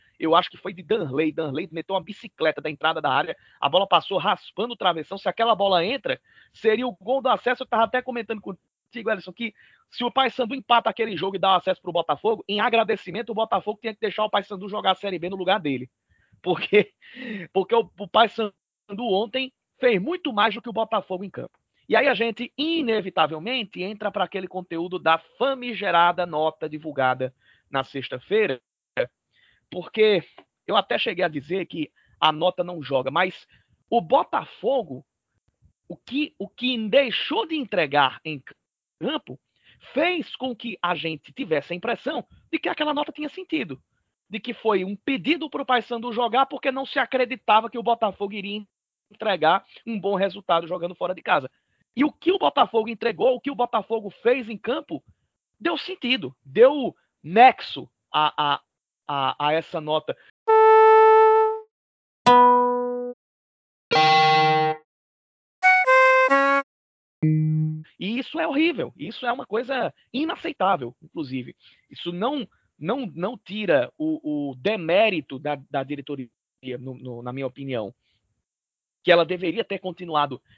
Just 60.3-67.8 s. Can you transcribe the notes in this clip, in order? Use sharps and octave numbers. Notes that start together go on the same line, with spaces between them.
A4
B3
A#4 G5
F#5
C5
C#4
D#3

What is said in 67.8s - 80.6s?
E isso é horrível, isso é uma coisa inaceitável, inclusive. Isso não não, não tira o, o demérito da, da diretoria, no, no, na minha opinião que ela deveria ter continuado